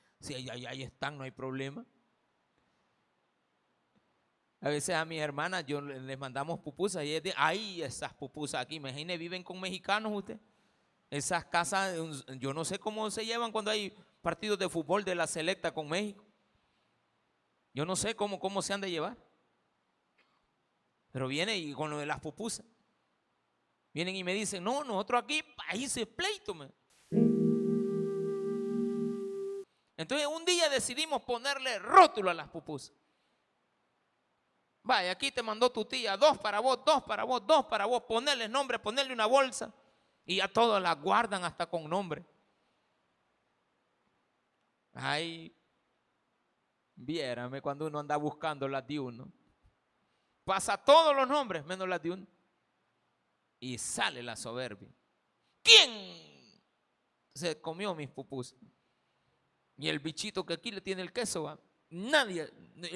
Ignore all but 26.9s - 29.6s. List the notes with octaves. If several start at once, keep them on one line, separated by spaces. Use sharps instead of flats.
E3 G#3 A#3 G4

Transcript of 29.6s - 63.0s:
Entonces un día decidimos ponerle rótulo a las pupusas. Vaya, aquí te mandó tu tía, dos para vos, dos para vos, dos para vos, ponerle nombre, ponerle una bolsa. Y a todas las guardan hasta con nombre. Ay, viérame cuando uno anda buscando las de uno. Pasa todos los nombres menos las de uno. Y sale la soberbia. ¿Quién se comió mis pupusas? Y el bichito que aquí le tiene el queso, ¿va? nadie,